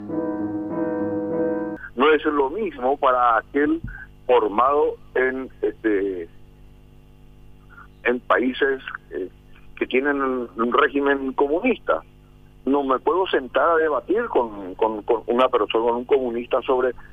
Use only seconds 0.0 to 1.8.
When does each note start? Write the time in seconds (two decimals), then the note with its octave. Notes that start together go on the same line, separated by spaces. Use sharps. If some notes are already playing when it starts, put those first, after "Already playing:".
Already playing: G#2
0.09 E3 B3 D#4
0.40 G#2
0.70 E3 B3 D#4
1.00 G#2
1.30 E3 B3 D#4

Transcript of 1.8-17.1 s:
no es lo mismo para aquel formado en este países eh, que tienen un régimen comunista. No me puedo sentar a debatir con, con, una persona, con un comunista sobre